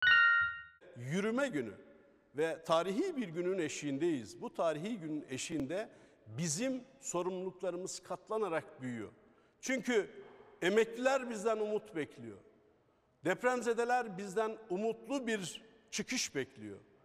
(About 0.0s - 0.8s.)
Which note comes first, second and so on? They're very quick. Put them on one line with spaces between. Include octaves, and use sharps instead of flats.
F#6 A#6 F6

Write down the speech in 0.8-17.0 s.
yürüme günü ve tarihi bir günün eşiğindeyiz. Bu tarihi günün eşiğinde bizim sorumluluklarımız katlanarak büyüyor. Çünkü emekliler bizden umut bekliyor. Depremzedeler bizden umutlu bir çıkış bekliyor.